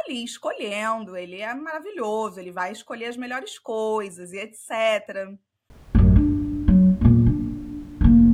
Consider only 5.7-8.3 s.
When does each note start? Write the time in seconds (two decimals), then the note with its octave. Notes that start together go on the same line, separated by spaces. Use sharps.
5.95 A1 F#2
6.16 D4
6.68 F#3
7.01 E2 A#2
7.26 D4
8.01 F1 A#3